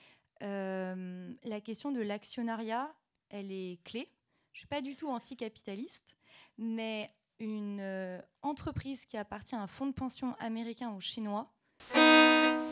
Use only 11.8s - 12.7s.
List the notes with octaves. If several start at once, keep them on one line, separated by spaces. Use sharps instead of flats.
B3 D#4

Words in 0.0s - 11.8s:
La question de l'actionnariat, elle est clé. Je suis pas du tout anticapitaliste, mais une entreprise qui appartient à un fonds de pension américain ou chinois